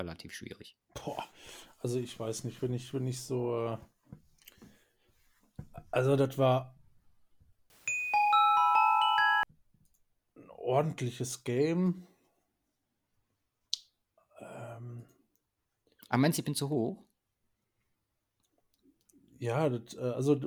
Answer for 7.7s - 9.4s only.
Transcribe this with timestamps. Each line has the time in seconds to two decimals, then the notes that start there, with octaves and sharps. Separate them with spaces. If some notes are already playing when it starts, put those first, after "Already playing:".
7.88 D#7
8.14 G#5
8.33 E6
8.57 B5
8.75 A5
9.02 F#7
9.18 G#6